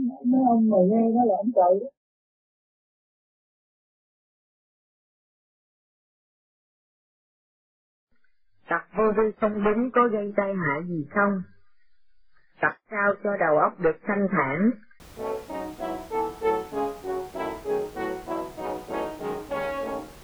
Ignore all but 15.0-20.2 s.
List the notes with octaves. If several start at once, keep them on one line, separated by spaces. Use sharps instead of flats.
B2 A3 C#4
G#2 F#3 C#4 D#4
G#2 F#3 B3 E4
G#2 E3 B3 A4
A2 F#3 B3 A4
C#3 G#3 C#4 G#4
F#2 C#3 F#3 F#4
F#2 D#3 F#3 A3 E4
F#2 D#3 A3 C#4 G#4
A2 F#3 B3 F#4
E2 B2 F#3 E4
C#3 F#3 B3 D#4
E2 B2 F#3 A3 C#4 D#4
F#2 D#3 G#3
D#2 D#3 G#3 C#4
D#2 D#3 A3 C#4